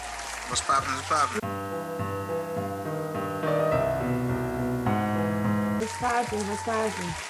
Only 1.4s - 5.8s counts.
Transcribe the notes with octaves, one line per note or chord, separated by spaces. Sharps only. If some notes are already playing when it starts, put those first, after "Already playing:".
G2
E3
G2
E3
G2 F5
D#3
G2
D#3 D5
D#5
C2 E5
B2
C2
B2
G#2 F#5
E3
G#2